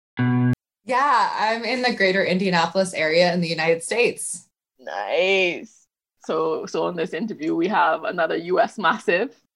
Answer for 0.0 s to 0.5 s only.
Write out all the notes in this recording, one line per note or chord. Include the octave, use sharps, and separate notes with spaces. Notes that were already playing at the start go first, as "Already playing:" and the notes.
B2